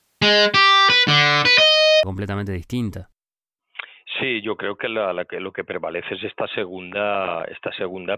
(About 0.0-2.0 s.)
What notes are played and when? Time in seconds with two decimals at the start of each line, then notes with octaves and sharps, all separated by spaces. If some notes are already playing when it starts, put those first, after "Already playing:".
0.22 G#3
0.54 G4
0.90 B4
1.08 D3
1.45 B4
1.58 D#5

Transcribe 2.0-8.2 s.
completamente distinta. Sí, yo creo que, la, lo que prevalece es esta segunda, esta segunda